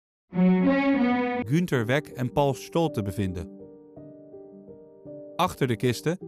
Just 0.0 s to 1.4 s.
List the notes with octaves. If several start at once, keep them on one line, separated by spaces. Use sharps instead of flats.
F#3
C#4
B3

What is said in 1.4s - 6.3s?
Günther Weck en Paul Stolte bevinden. Achter de kisten